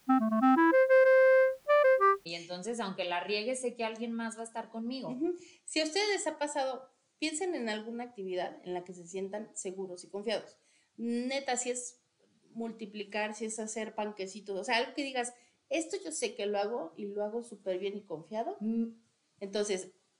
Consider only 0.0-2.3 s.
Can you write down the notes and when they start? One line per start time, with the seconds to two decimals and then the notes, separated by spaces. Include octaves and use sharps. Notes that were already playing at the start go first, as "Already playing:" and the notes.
0.08 C4
0.20 A3
0.30 A3
0.41 C4
0.57 E4
0.72 C5
0.89 C5
1.05 C5
1.69 D5
1.84 C5
2.00 G4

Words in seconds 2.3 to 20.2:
Y entonces, aunque la riegue, sé que alguien más va a estar conmigo. Si a ustedes les ha pasado, piensen en alguna actividad en la que se sientan seguros y confiados. Neta, si es multiplicar, si es hacer panquecitos, o sea, algo que digas, esto yo sé que lo hago y lo hago súper bien y confiado. Mm, Entonces,